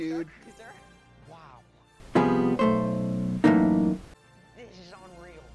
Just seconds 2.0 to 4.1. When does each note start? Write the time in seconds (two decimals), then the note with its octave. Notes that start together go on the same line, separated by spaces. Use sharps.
2.15 C3 F3 G3 B3 G#4
2.59 B1 A3 C5
3.44 F#2 A2 C3 E3 A#3 D#4